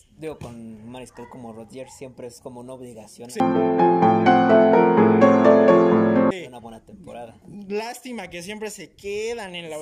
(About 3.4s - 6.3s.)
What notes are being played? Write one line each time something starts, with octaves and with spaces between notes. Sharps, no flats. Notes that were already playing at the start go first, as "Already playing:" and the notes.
Already playing: A2 F3 C4 G5
A3
F3 G#5
A2 G5
C4 F#5
A3 E5
F3 A#4
A2 G#4
C4 C#5
A3 D5
F3 C#5
A2
C4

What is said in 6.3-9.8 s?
hacer una buena temporada. Lástima que siempre se quedan en la Sí.